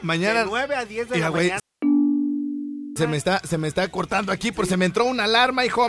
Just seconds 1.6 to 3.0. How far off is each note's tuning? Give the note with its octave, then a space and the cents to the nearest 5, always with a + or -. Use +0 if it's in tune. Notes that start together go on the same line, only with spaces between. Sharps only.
B3 -40 D4 -25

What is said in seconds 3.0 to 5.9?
se me está, se me está cortando aquí porque se me entró una alarma, hijo,